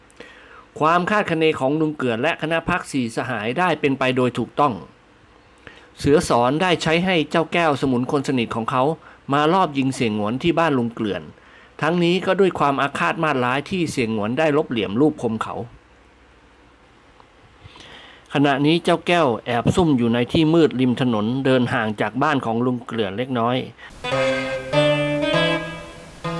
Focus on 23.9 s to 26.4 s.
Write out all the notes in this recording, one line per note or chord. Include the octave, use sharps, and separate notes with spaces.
B3
C3 C4
D3 D4
D#4
E3 E4
E3